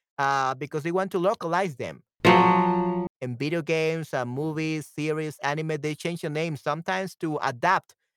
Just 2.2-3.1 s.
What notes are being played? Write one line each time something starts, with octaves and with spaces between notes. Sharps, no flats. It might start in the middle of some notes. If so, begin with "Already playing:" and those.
F3 F#3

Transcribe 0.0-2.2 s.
uh, because they want to localize them.